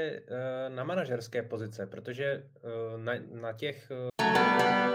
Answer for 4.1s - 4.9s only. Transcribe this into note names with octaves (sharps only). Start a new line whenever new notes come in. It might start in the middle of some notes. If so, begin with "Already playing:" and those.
F#3 A3
G3 B3
G3 B3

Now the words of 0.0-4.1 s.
eh, na manažerské pozice, protože eh, na, na těch